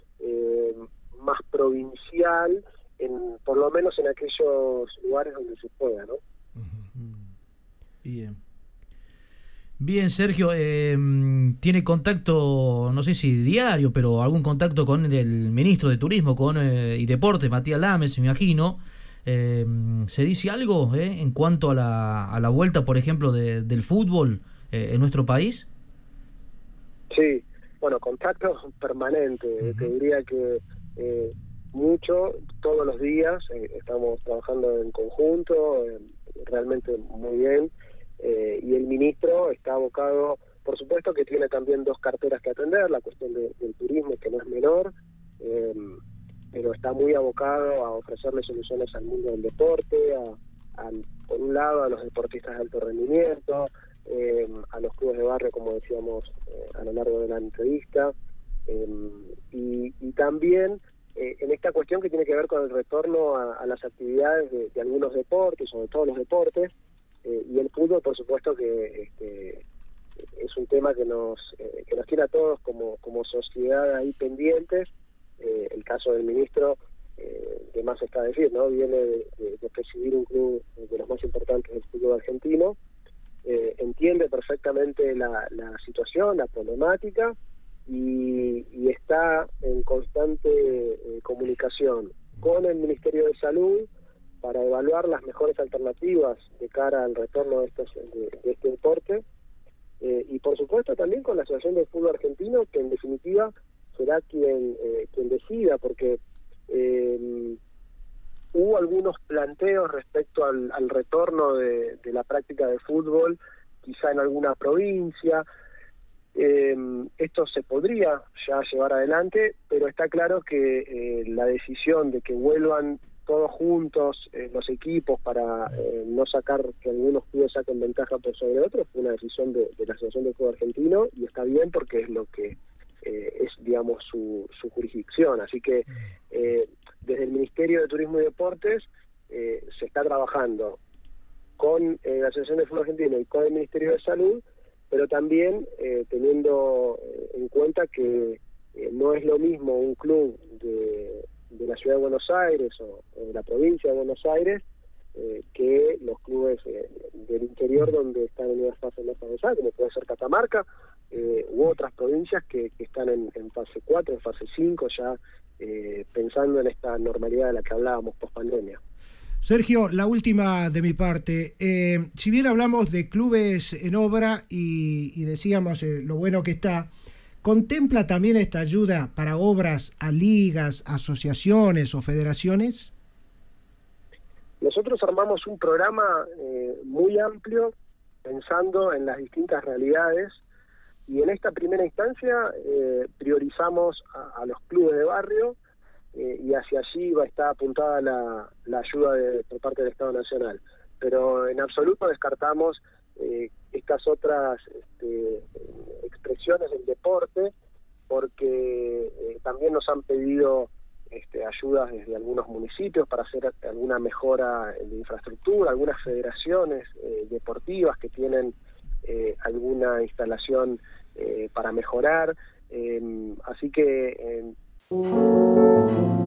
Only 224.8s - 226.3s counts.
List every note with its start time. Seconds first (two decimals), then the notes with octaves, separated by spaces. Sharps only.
224.91 F#3
225.12 A#3 C#4 A4
225.34 F#3
225.54 A#3 C#4 A4
225.75 A2
225.97 F3 C4